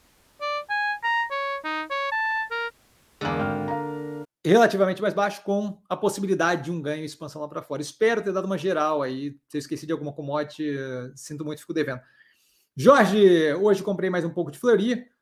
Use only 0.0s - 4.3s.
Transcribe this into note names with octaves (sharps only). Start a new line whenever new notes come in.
D5
G#5
A#5
C#5
D#4
C#5
A5
A#4
E2 D3 G#3 A#3
G#1 G5 F6
F5 A#5